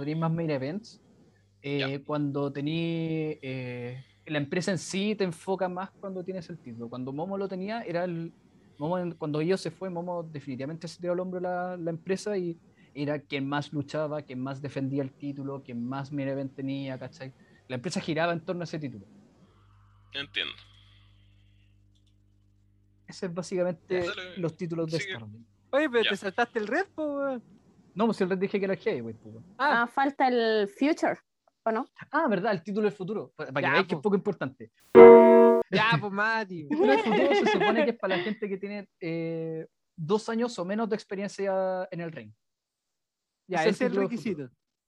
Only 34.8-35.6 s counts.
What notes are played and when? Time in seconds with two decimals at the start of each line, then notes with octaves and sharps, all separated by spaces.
34.95 A#3 E4 F#4 A#4 F#5